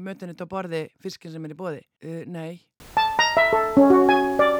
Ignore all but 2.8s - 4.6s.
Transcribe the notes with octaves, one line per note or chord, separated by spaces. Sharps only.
A5
A#5
E5
A4
C#4
F#4
G#5
D5